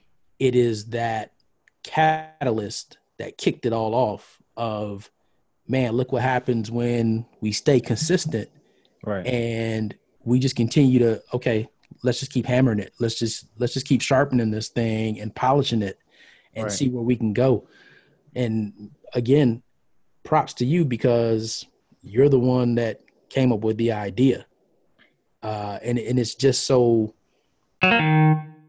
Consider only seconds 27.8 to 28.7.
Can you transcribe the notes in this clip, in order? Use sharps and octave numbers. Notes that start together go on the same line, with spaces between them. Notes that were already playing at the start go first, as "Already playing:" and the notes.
F#3
A#3
D#3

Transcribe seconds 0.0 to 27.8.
it is that catalyst that kicked it all off of man look what happens when we stay consistent Right. and we just continue to okay let's just keep hammering it. Let's just let's just keep sharpening this thing and polishing it and Right. see where we can go. And again props to you because you're the one that came up with the idea. Uh and and it's just so